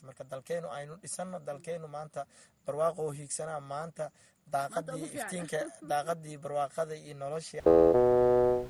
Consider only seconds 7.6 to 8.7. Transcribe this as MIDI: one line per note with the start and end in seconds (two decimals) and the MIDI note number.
7.66 7.89 40
7.94 8.62 47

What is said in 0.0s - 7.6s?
Marka dalkeenu aynu dhisano dalkeenu maanta barwaaqoo hiigsanaa maanta daaqadii iftiinka daaqadii barwaaqada iyo noloshii